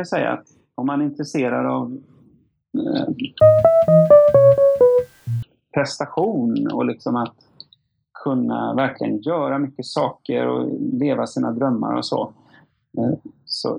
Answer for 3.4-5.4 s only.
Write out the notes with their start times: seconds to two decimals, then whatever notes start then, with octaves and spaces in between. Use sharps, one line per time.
3.41 A2 D#5
3.65 E5
3.88 E3 D#5
4.10 D5
4.34 B2 C#5
4.58 C#5
4.81 B4
5.27 A#2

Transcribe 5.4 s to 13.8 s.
prestation och liksom att kunna verkligen göra mycket saker och leva sina drömmar och så. Eh, så